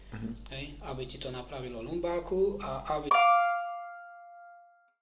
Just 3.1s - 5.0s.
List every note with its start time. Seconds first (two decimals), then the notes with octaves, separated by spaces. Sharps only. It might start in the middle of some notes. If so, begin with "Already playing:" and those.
3.11 F5 D6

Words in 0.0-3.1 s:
Uh-huh. Hej, aby ti to napravilo lumbálku a aby